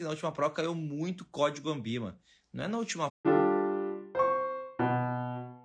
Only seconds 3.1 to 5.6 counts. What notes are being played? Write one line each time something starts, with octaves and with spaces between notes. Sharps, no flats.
G3 D4 F4 G4 A4
C5 C#6
B2